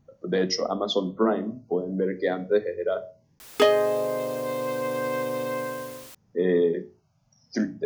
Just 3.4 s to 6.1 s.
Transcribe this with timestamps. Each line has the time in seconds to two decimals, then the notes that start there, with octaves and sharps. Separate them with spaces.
3.60 B2 D3 G#4 C5 D#5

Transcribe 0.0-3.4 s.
De hecho, Amazon Prime, pueden ver que antes era